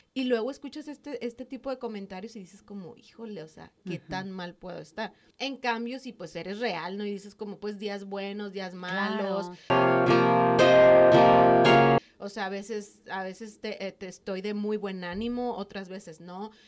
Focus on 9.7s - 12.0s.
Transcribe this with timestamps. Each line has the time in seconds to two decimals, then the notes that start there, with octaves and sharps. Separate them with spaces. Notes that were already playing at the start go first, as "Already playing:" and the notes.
Already playing: C3 F3 A#3 C#5 F5
10.06 C3 F3 A#3
10.59 C3 F3 A#3 C5 D#5
11.12 C3 F3 A#3
11.64 C#3 F#3 A#3 C#5 F5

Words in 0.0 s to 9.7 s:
Y luego escuchas este, este tipo de comentarios y dices como, híjole, o sea, qué tan mal puedo estar. En cambio, si pues eres real, ¿no? Y dices como, pues días buenos, días malos,